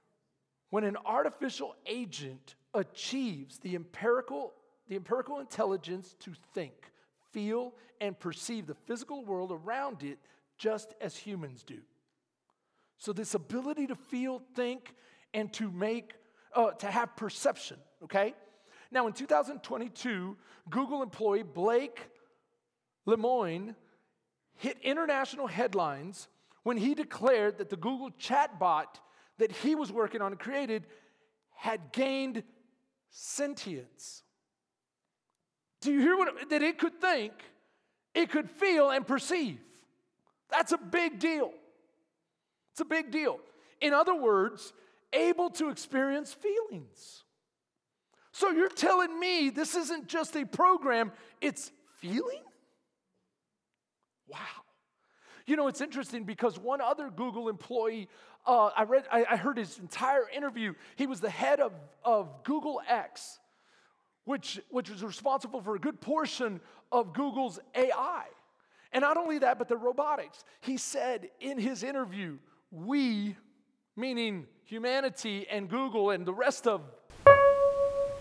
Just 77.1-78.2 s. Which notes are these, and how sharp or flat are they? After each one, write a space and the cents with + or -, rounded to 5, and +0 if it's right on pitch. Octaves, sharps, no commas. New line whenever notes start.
C#5 +15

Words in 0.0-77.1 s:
When an artificial agent achieves the empirical, the empirical intelligence to think, feel, and perceive the physical world around it just as humans do. So, this ability to feel, think, and to make, uh, to have perception, okay? Now, in 2022, Google employee Blake Lemoine hit international headlines when he declared that the Google chatbot that he was working on and created had gained sentience. Do you hear what that it could think, it could feel and perceive? That's a big deal. It's a big deal. In other words, able to experience feelings. So you're telling me this isn't just a program, it's feeling? Wow. You know, it's interesting because one other Google employee, uh, I read, I, I heard his entire interview. He was the head of, of Google X, which, which was responsible for a good portion of Google's AI. And not only that, but the robotics. He said in his interview, we, meaning humanity and Google and the rest of,